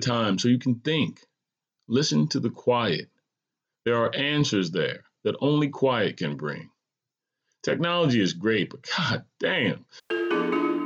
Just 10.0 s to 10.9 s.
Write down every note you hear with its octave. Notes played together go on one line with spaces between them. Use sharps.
F4 A4
F3 B3 D4 E4 G#4
D4 F4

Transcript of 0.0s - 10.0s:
time so you can think. Listen to the quiet there are answers there that only quiet can bring. Technology is great, but god damn,